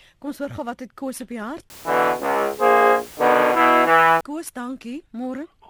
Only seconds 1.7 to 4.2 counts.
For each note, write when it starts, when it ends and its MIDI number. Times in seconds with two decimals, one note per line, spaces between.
1.86 2.12 47
1.86 2.12 50
1.86 2.12 52
2.20 2.47 37
2.60 2.98 34
2.60 2.98 58
2.60 2.98 68
2.60 2.98 72
3.20 3.52 47
3.20 3.52 50
3.20 3.52 51
3.20 3.52 59
3.54 3.85 47
3.54 3.85 64
3.85 4.14 52